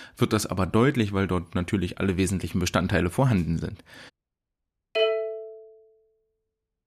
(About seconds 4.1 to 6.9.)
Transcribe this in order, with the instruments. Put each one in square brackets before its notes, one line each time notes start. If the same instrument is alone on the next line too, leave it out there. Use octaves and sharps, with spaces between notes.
[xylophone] A4 E5 D#7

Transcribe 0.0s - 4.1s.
wird das aber deutlich, weil dort natürlich alle wesentlichen Bestandteile vorhanden sind.